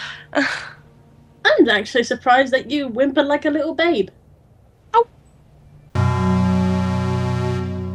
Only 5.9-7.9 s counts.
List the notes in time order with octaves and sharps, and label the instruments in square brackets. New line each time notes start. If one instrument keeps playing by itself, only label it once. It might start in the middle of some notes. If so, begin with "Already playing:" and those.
[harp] F#2 [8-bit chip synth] B2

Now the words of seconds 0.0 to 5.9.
I'm actually surprised that you whimpered like a little babe. Oh.